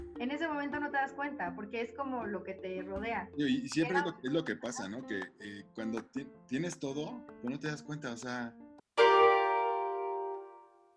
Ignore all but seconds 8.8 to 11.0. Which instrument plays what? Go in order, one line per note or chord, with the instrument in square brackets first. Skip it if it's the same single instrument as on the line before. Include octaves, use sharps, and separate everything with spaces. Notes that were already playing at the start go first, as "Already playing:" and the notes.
[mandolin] F4 G4 A#4 D5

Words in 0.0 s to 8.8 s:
en ese momento no te das cuenta, porque es como lo que te rodea. Y, siempre es, lo, que pasa, ¿no? Que eh, cuando tienes todo, pues no te das cuenta, o sea,